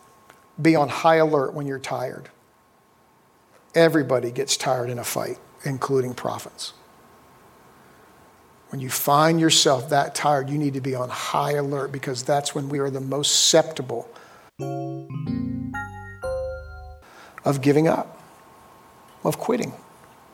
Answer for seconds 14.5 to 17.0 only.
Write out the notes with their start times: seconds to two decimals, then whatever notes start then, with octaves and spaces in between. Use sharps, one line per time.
14.59 C#3 E4 G4 C#5 F5
15.10 C3 D#3
15.26 D2 G2 C3 F#3 A#3 C4
15.73 G1 G2 G#5 F6 A#6
16.22 G1 D2 C5 F#5 F6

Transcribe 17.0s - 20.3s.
of giving up of quitting,